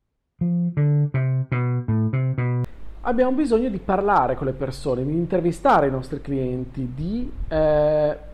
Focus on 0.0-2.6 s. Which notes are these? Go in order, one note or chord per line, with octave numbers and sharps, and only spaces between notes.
F3
D3
C3
B2
A2
C3
B2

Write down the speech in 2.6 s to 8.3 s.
abbiamo bisogno di parlare con le persone, di intervistare i nostri clienti, di eh,